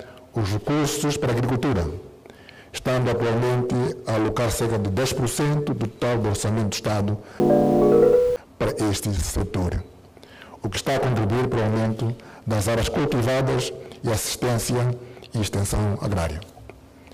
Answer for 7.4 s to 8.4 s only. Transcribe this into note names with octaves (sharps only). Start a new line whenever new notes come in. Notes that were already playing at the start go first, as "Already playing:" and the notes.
Already playing: D3 G#3 B3 F4
D5
G#4
A#4
B4
B4